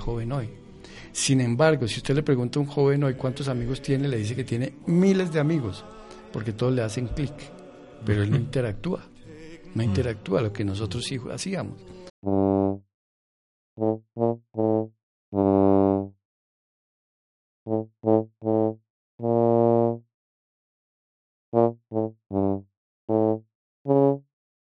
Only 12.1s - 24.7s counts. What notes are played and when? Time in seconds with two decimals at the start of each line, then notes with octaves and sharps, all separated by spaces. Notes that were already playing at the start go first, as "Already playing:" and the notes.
12.25 G2
13.79 A2
14.17 A#2
14.56 A2
15.34 G2
17.67 A2
18.05 A2
18.44 A2
19.22 A#2
21.54 A#2
21.92 A2
22.31 G2
23.09 A2
23.87 C#3